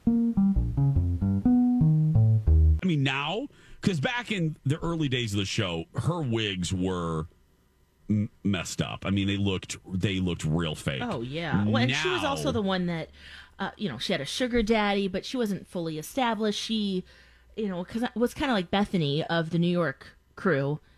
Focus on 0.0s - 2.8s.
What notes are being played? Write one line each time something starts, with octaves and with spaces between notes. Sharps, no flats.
A#3
G3
A#1
C#3
F2
G2
B3
D#3
A2
D#2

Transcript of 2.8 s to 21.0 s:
I mean, now because back in the early days of the show, her wigs were m- messed up. I mean, they looked they looked real fake. Oh yeah. Well, and she was also the one that, uh, you know, she had a sugar daddy, but she wasn't fully established. She, you know, because it was kind of like Bethany of the New York crew.